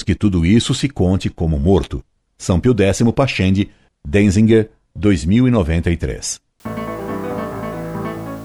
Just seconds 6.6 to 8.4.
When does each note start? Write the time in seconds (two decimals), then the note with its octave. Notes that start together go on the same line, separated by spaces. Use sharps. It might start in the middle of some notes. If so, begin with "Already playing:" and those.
6.65 A1 A3
6.77 A3
6.87 E3 A3
6.98 G3
7.08 G2 A3
7.23 B3
7.30 A1
7.38 A3
7.52 A1 G3
7.63 A3
7.72 E3 B3
7.94 A2 G3
8.05 A3
8.16 A1
8.26 C#4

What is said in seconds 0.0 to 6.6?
que tudo isso se conte como morto. São Pio X Pachendi, Denzinger, 2093.